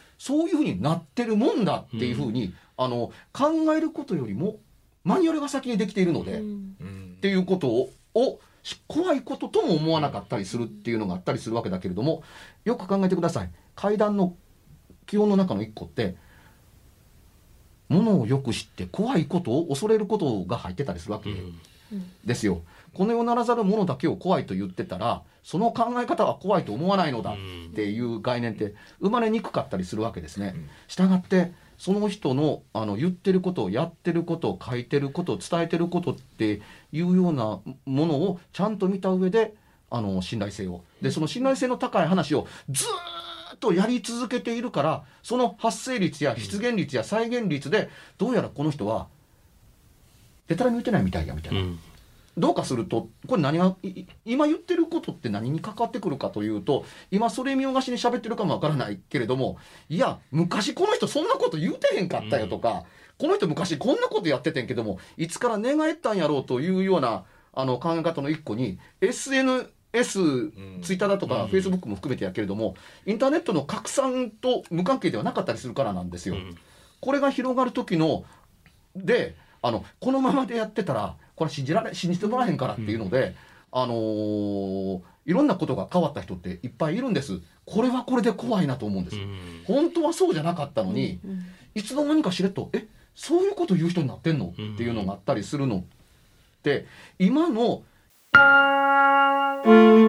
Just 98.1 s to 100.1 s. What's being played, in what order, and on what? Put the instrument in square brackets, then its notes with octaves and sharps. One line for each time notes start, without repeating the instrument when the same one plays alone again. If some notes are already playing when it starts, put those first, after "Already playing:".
[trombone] C#4 [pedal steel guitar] F6
[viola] A3 [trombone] F4